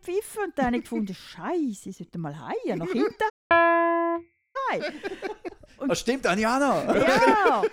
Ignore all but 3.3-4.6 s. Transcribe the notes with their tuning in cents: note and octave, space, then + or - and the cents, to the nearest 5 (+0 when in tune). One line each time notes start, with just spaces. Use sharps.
E4 +40